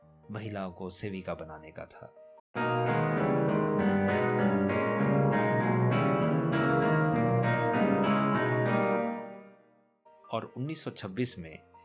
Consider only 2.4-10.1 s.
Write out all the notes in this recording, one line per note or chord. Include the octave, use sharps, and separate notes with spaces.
B2 A#3 D#4
D#2 D#3 G#3 B3
C#3 E3 G3
D#2 D#3 G#3
G2 G3 B3
B2 G#3 B3 D#4
G2 G3 C#4
A#2 G#3 C#4
C#2 C#3 G3 A#3
B1 A#2 G#3 D#4
B1 B2 G#3
D#2 C#3 G3 C#4 E4
D#2 C#3 E3
C#2 C#3 E3 A#3 E4
D#2 D#3 A#3
B1 A#2 A#3
A#2 A#3 D#4
C#2 C#3 G3 B3 D#4
C#3 G#3 C#4 E4
B2 G#3 D#4
G3 A#3 D#4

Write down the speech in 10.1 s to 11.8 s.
और 1926 में